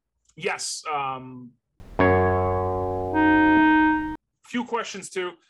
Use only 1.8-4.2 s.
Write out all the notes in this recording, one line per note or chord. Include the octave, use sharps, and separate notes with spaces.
F#2 C#5
D#4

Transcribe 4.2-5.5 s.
few questions too.